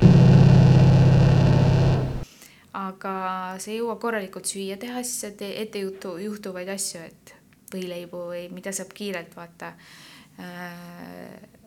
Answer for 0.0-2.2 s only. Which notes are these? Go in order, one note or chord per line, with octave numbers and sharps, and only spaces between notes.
G1 C3 E3 F#3